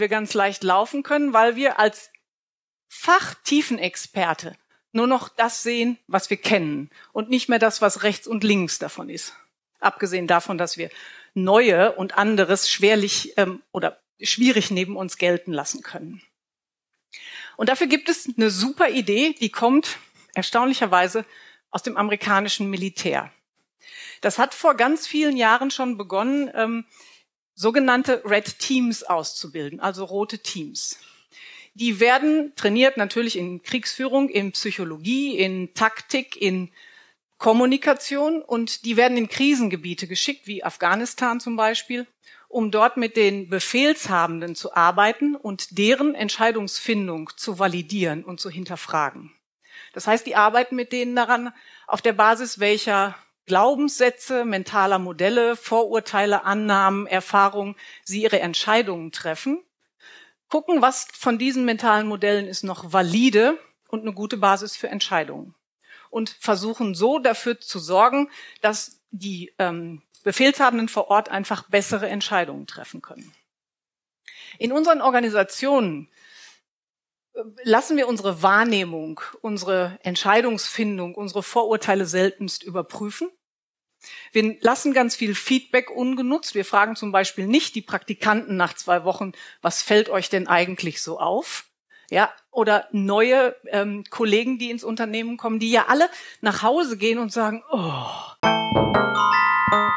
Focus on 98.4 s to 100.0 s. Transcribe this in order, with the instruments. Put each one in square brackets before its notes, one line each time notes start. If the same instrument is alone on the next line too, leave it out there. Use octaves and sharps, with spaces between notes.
[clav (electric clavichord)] E3 A3 G5 [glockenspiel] A5 C#7 G7
[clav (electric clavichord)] C#2 A2 D#3
[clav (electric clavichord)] C3 G#3 A#3 [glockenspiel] F6
[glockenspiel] B5 C6 D#6
A#5 A6 B6
[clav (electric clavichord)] G#3 [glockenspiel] D#6